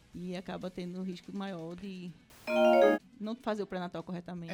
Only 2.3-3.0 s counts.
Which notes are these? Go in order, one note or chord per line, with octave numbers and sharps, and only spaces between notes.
A#3 F4 D#5
G5
F5
C#5
G#3 D#4 G#4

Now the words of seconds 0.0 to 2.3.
E acaba tendo um risco maior de